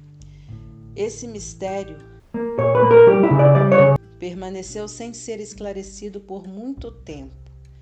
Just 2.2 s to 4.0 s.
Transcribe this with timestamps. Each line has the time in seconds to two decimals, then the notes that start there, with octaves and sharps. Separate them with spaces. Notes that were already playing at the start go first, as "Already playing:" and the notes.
2.34 A#3
2.59 A#2 C#5
2.75 B4
2.82 A#3
2.91 A#4
3.07 G3 G4
3.23 E4
3.31 C#3
3.39 D5
3.55 G3 D5
3.72 C#5
3.79 C#3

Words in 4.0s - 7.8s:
permaneceu sem ser esclarecido por muito tempo,